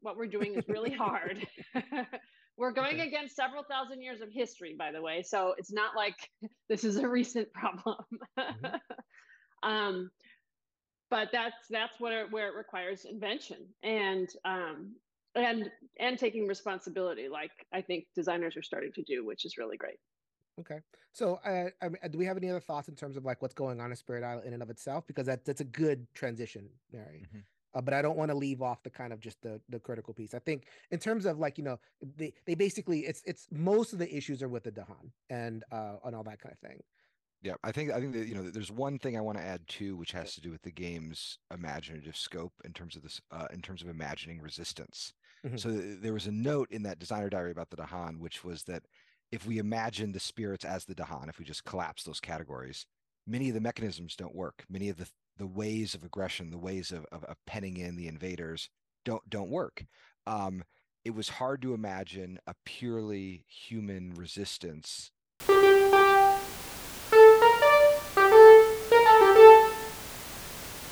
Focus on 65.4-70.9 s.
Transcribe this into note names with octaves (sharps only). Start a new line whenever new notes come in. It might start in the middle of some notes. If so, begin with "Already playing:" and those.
G4
G4
G4
A4
A#4
D5
G4
A4
A#4
A4
G4
A4